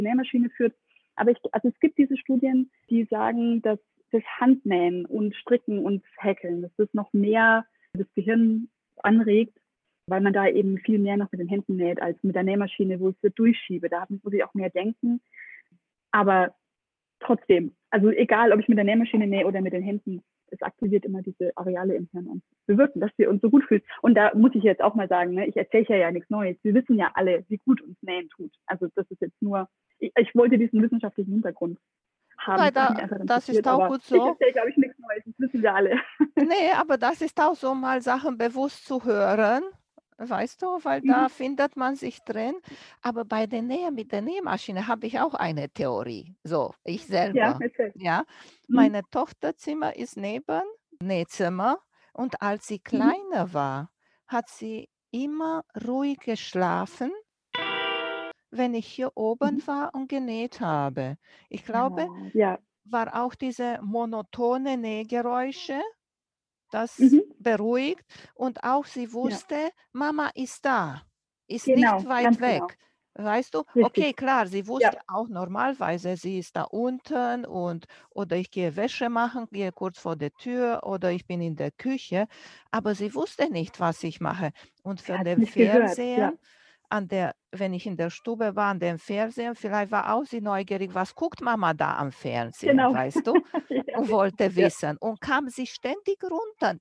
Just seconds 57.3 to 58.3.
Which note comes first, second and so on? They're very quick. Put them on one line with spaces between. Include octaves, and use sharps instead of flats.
B4 E4 G4 A#4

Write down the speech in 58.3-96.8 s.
wenn ich hier oben mhm. war und genäht habe. Ich glaube, ja. war auch diese monotone Nähgeräusche, das mhm. beruhigt und auch sie wusste, ja. Mama ist da ist genau, nicht weit weg. Genau. Weißt du? Richtig. Okay, klar, sie wusste ja. auch normalerweise, sie ist da unten und oder ich gehe Wäsche machen, gehe kurz vor der Tür oder ich bin in der Küche, aber sie wusste nicht, was ich mache. Und für den Fernseher, ja an der, wenn ich in der Stube war, an dem Fernsehen, vielleicht war auch sie neugierig, was guckt Mama da am Fernsehen, genau. weißt du? ja. Und wollte wissen. Und kam sie ständig runter.